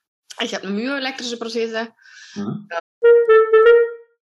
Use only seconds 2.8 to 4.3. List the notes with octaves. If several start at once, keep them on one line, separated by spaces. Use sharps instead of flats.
A#4
A4
A4
A#4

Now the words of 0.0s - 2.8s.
Ich habe eine myoelektrische Prothese. Mhm.